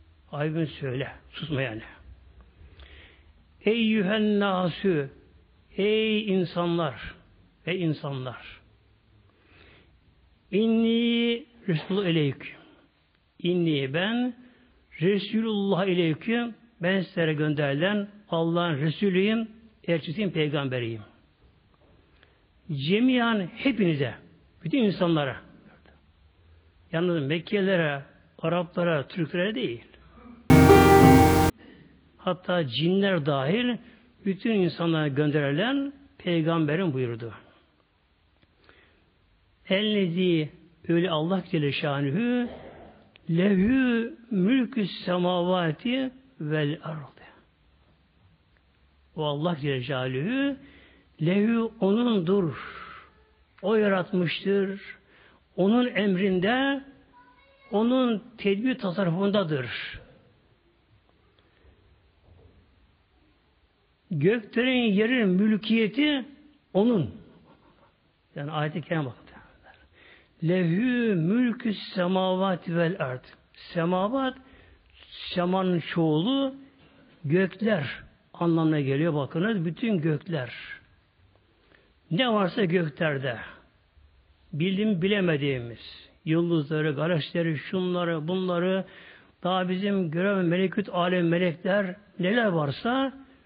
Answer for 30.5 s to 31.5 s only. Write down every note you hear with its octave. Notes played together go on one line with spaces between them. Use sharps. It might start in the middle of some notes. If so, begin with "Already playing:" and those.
Already playing: F2 C3 D#3
G4
F2 C3 D#3